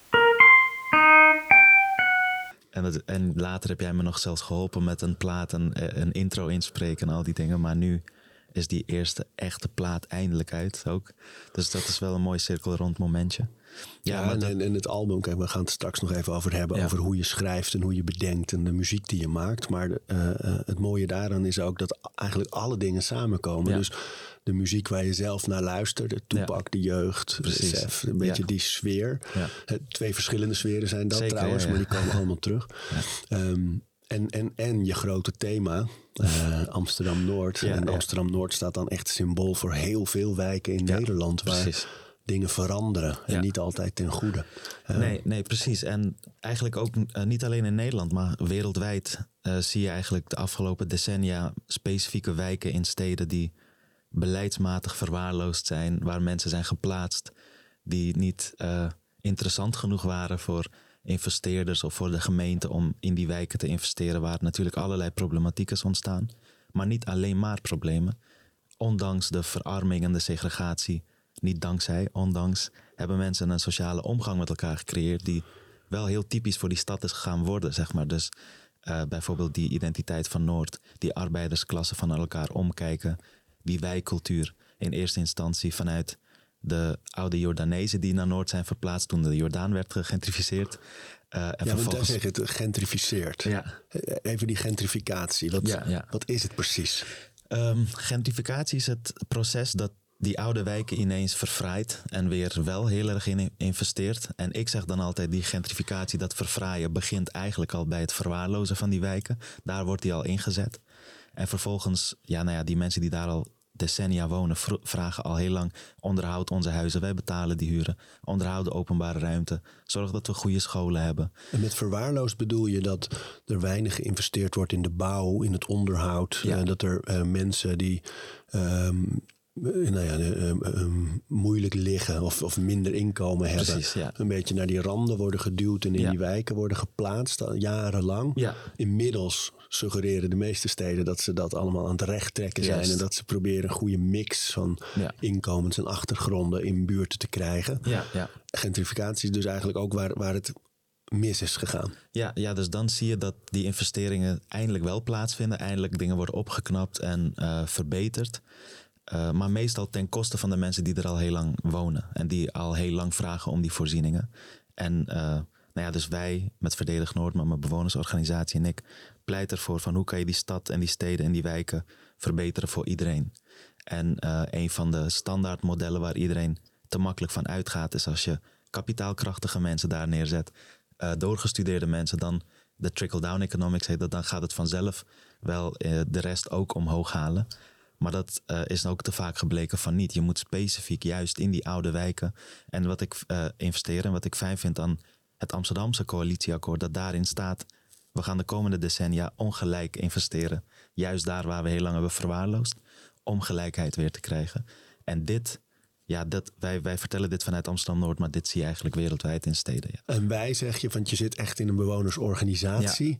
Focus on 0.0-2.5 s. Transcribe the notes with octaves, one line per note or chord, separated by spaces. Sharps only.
A#4
C6
D#4
G5
F#5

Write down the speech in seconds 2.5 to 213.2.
En, dat, en later heb jij me nog zelfs geholpen met een plaat en eh, een intro inspreken en al die dingen. Maar nu is die eerste echte plaat eindelijk uit ook. Dus dat is wel een mooi cirkel rond momentje. Ja, en, dat- en, het album, kijk, we gaan het straks nog even over hebben. Ja. Over hoe je schrijft en hoe je bedenkt en de muziek die je maakt. Maar de, eh, eh, het mooie daaraan is ook dat eigenlijk alle dingen samenkomen. Ja. Dus de muziek waar je zelf naar luistert, de toepak, de jeugd, Precies. een beetje die sfeer. Ja. Twee verschillende sferen zijn dat Zeker, trouwens, maar die komen allemaal terug. Ehm, en, en, en je grote thema, eh, Amsterdam-Noord. Ja, en ja. Amsterdam-Noord staat dan echt symbool voor heel veel wijken in Ja, Nederland. Waar precies. Dingen veranderen en Ja. niet altijd ten goede. Eh, Nee, nee, precies. En eigenlijk ook eh, niet alleen in Nederland, maar wereldwijd eh, zie je eigenlijk de afgelopen decennia specifieke wijken in steden die beleidsmatig verwaarloosd zijn, waar mensen zijn geplaatst die niet interessant genoeg waren voor investeerders of voor de gemeente om in die wijken te investeren, waar natuurlijk allerlei problematiek is ontstaan. Maar niet alleen maar problemen. Ondanks de verarming en de segregatie, niet dankzij, ondanks, hebben mensen een sociale omgang met elkaar gecreëerd die wel heel typisch voor die stad is gaan worden, zeg maar. Dus eh, bijvoorbeeld die identiteit van Noord, die arbeidersklassen van elkaar omkijken, die wijkcultuur in eerste instantie vanuit de oude Jordanezen die naar Noord zijn verplaatst toen de Jordaan werd gegentrificeerd. Eh, en Ja, want daar vervolgens zeg je het gentrificeerd. Ja. Eh, Even die gentrificatie. Wat, Ja, ja. wat is het precies? Ehm, gentrificatie is het proces dat die oude wijken ineens verfraait en weer wel heel erg in investeert. En ik zeg dan altijd, die gentrificatie, dat verfraaien, begint eigenlijk al bij het verwaarlozen van die wijken. Daar wordt die al ingezet. En vervolgens, ja, nou ja, die mensen die daar al decennia wonen, vr- vragen al heel lang: onderhoud onze huizen, wij betalen die huren, onderhoud de openbare ruimte, zorg dat we goede scholen hebben. En met verwaarloosd bedoel je dat er weinig geïnvesteerd wordt in de bouw, in het onderhoud. Ja. Eh, dat er eh, mensen die ehm, eh, nou ja, eh, ehm, ehm, moeilijk liggen of, of minder inkomen hebben. Precies, ja. Een beetje naar die randen worden geduwd en in Ja. die wijken worden geplaatst jarenlang. Ja. Inmiddels suggereren de meeste steden dat ze dat allemaal aan het recht trekken zijn. En dat ze proberen een goede mix van inkomens en achtergronden in buurten te krijgen. Ja, ja. Gentrificatie is dus eigenlijk ook waar, waar het mis is gegaan. Ja, ja, dus dan zie je dat die investeringen eindelijk wel plaatsvinden. Eindelijk dingen worden opgeknapt en eh, verbeterd. Eh, maar meestal ten koste van de mensen die er al heel lang wonen. En die al heel lang vragen om die voorzieningen. En eh, nou ja, dus wij met Verdedig Noord, met mijn bewonersorganisatie en ik, pleiten ervoor van hoe kan je die stad en die steden en die wijken verbeteren voor iedereen. En eh, een van de standaardmodellen waar iedereen te makkelijk van uitgaat, is als je kapitaalkrachtige mensen daar neerzet, doorgestudeerde mensen, dan de trickle-down economics heet dat, dan gaat het vanzelf wel de rest ook omhoog halen. Maar dat eh, is ook te vaak gebleken van niet. Je moet specifiek juist in die oude wijken. En wat ik eh, investeer en wat ik fijn vind aan het Amsterdamse coalitieakkoord, dat daarin staat. We gaan de komende decennia ongelijk investeren. Juist daar waar we heel lang hebben verwaarloosd. Om gelijkheid weer te krijgen. En dit ja, dat, wij, wij vertellen dit vanuit Amsterdam-Noord, maar dit zie je eigenlijk wereldwijd in steden. Ja. En wij zeg je, want je zit echt in een bewonersorganisatie.